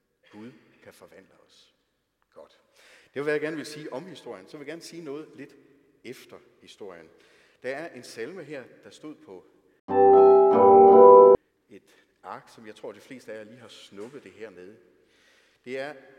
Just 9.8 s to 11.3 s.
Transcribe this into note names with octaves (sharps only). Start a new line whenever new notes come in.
G2 C4 A5
E5 G#5
G2 A#2 G3
B2 B3 E4